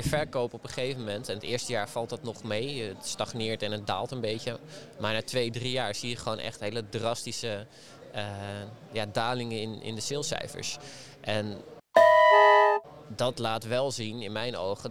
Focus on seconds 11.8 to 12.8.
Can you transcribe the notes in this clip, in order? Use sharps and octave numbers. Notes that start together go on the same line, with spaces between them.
D#5 E5 B5
G#4 A5